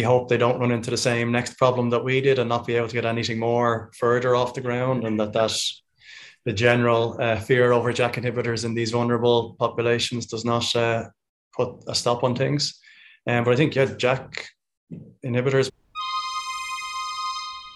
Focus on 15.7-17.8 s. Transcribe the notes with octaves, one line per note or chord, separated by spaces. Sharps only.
C6 D#6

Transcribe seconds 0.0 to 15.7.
hope they don't run into the same next problem that we did and not be able to get anything more further off the ground, and that that the general uh, fear over JAK inhibitors in these vulnerable populations does not uh, put a stop on things. Um, but I think yeah, JAK inhibitors